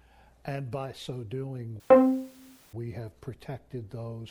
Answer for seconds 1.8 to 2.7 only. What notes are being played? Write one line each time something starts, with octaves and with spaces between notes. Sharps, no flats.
C4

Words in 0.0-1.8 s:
And by so doing,